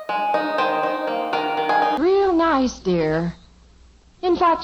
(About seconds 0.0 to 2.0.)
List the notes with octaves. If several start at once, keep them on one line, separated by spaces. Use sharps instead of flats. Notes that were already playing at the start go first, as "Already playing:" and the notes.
Already playing: D#5
G#3
D#4
D#3 C5
D#4
A#3
D#3 A#4
D#3
G#4
D#4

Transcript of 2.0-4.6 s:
real nice, dear. In fact,